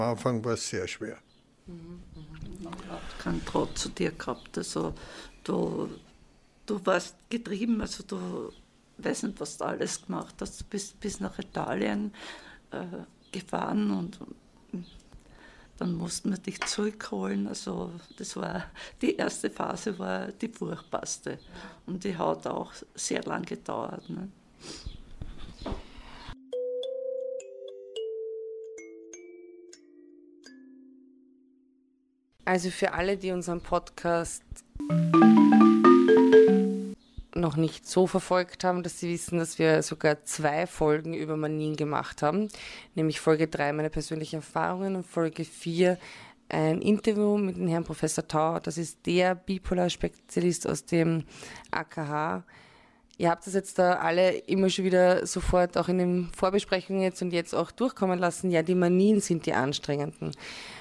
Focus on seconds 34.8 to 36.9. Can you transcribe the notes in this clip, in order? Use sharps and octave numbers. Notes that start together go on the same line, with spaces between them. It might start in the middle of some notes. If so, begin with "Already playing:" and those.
Already playing: D4
E3
E4
A3
D4
A3
E4
C4 F4
A4
C4
A4
G3